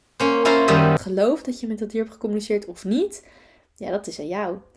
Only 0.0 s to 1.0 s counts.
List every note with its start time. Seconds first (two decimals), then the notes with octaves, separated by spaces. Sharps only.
0.20 A#3 C#4 C5
0.45 C#4 E4 F4 C5 F5 A#5
0.68 F#2 D#3 G3 D#5 E5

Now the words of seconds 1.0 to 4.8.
gelooft dat je met dat dier hebt gecommuniceerd of niet, ja, dat is aan jou.